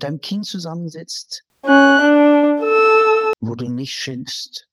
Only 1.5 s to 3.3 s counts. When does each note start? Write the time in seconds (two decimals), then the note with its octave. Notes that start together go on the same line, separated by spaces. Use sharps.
1.66 C#4 F#6
2.01 D4
2.62 A4 E6